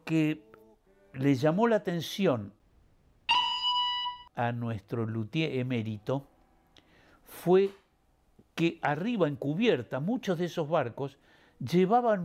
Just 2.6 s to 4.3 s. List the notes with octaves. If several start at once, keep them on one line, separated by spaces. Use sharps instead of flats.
A#5 B5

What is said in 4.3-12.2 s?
a nuestro luthier emérito fue que arriba en cubierta muchos de esos barcos llevaban